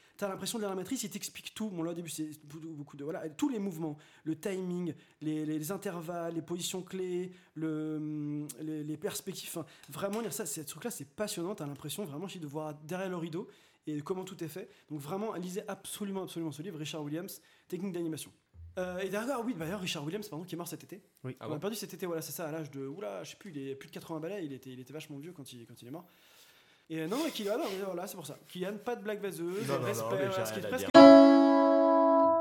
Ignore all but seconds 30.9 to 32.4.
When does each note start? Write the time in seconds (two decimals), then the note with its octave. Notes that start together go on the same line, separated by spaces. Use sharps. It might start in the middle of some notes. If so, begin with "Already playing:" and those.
30.95 C#4 E4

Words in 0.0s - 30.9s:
T'as l'impression de lire la matrice, il t'explique tout. Bon, là, au début, c'est beaucoup de. Voilà, tous les mouvements, le timing, les, les intervalles, les positions clés, le, hum, les, les perspectives. Enfin, vraiment, lire ça, ce truc-là, c'est passionnant. T'as l'impression vraiment de voir derrière le rideau et comment tout est fait. Donc, vraiment, lisez absolument, absolument ce livre, Richard Williams, Technique d'animation. Euh, et d'ailleurs, oui, d'ailleurs, Richard Williams, pardon, qui est mort cet été. Oui. On Ah l'a bon perdu cet été, voilà, c'est ça, à l'âge de. Oula, je sais plus, il est plus de 80 balais, il était, il était vachement vieux quand il, quand il est mort. Et euh, non, et Kylian, non, mais voilà, c'est pour ça. Kylian, pas de blague vaseuse, Non, non, non, respect, voilà, ce qui est presque dire.